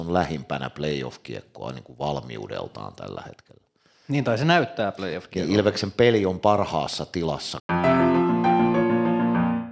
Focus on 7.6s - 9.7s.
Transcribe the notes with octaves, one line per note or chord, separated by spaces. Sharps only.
F2
C3 E5
F3
F3
A#2
F3 G5
A#2
F3 C#5
A#2
F3
A#2
F2